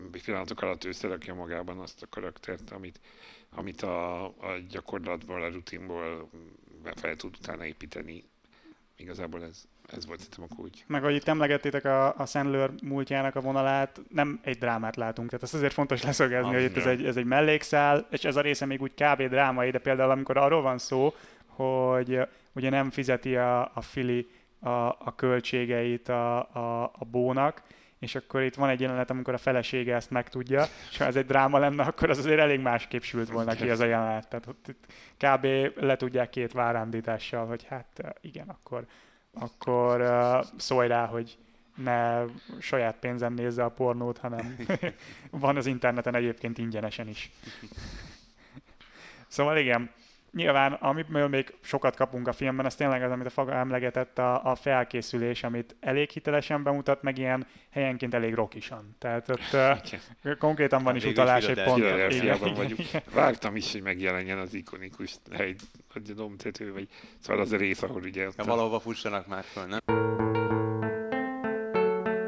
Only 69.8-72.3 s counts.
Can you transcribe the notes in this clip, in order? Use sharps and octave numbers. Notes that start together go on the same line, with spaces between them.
A2 A#4
A2
A#4
A2
A3
C4
A3
F#3 A4
A3